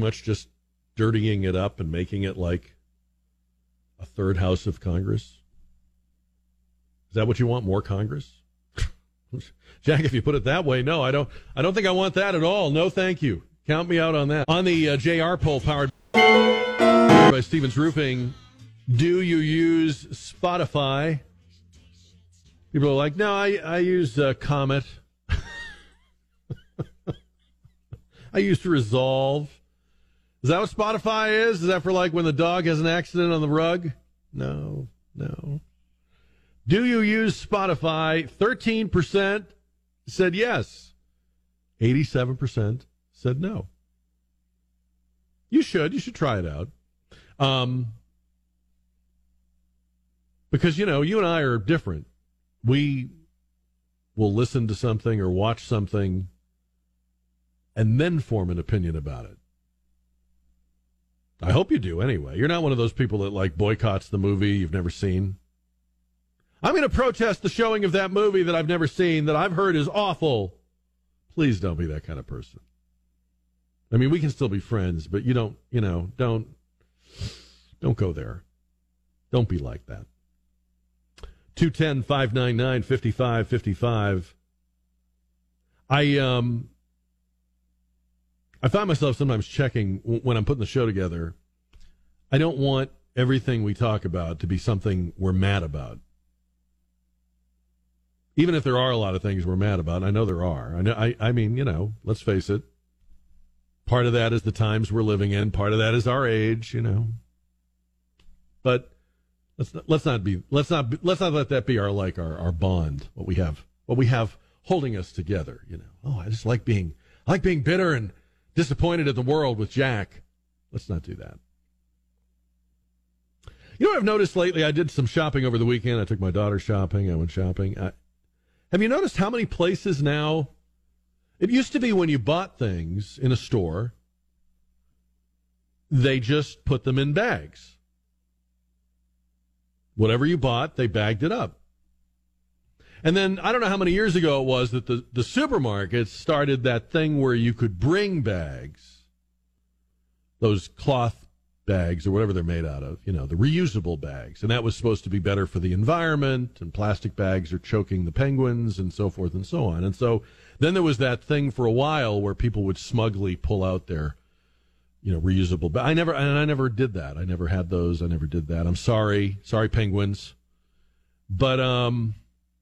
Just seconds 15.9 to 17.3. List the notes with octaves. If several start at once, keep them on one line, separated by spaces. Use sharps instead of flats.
A3 F#5 C7 F#7
B4
A#3 F4 E5
D#3 E3 G#3 B3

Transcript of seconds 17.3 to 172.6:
by Stevens Roofing, do you use Spotify? People are like, no, I I use uh, Comet. I used Resolve. Is that what Spotify is? Is that for like when the dog has an accident on the rug? No, no. Do you use Spotify? 13% said yes. 87% said no. You should. You should try it out. Um, because, you know, you and I are different. We will listen to something or watch something and then form an opinion about it. I hope you do anyway. You're not one of those people that like boycotts the movie you've never seen. I'm going to protest the showing of that movie that I've never seen that I've heard is awful. Please don't be that kind of person. I mean, we can still be friends, but you don't, you know, don't, don't go there. Don't be like that. 210 599 5555. I, um, I find myself sometimes checking when I'm putting the show together. I don't want everything we talk about to be something we're mad about. Even if there are a lot of things we're mad about, I know there are. I know. I, I mean, you know, let's face it. Part of that is the times we're living in. Part of that is our age. You know. But let's not, let's not be let's not be, let's not let that be our like our our bond. What we have what we have holding us together. You know. Oh, I just like being I like being bitter and disappointed at the world with Jack. Let's not do that. You know I've noticed lately? I did some shopping over the weekend. I took my daughter shopping. I went shopping. I, have you noticed how many places now? It used to be when you bought things in a store, they just put them in bags. Whatever you bought, they bagged it up. And then I don't know how many years ago it was that the, the supermarkets started that thing where you could bring bags, those cloth bags or whatever they're made out of, you know, the reusable bags. And that was supposed to be better for the environment and plastic bags are choking the penguins and so forth and so on. And so then there was that thing for a while where people would smugly pull out their, you know, reusable. But I never, and I never did that. I never had those. I never did that. I'm sorry. Sorry, penguins. But, um,